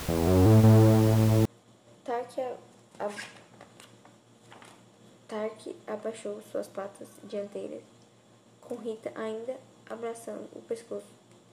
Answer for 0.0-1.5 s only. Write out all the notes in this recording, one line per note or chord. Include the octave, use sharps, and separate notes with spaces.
E2
F#2
A2
A2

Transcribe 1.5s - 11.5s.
Tark, a, Tark abaixou suas patas dianteiras, com Rita ainda abraçando o pescoço,